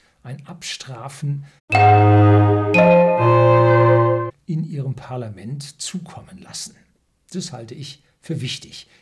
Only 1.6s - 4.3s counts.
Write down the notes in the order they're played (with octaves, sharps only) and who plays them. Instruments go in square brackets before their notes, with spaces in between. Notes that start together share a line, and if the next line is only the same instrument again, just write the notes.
[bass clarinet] G#2 [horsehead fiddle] D#4 G#4 [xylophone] F#5 E7
[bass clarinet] F3 [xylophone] D#5 D#7
[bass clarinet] A#2 [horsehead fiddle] C5